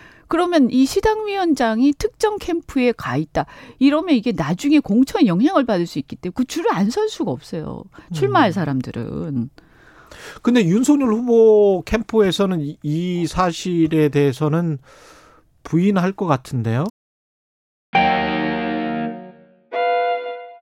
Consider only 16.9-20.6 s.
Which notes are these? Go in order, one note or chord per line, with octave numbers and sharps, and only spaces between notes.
F#3 A#3 D#4 G5
B4 F5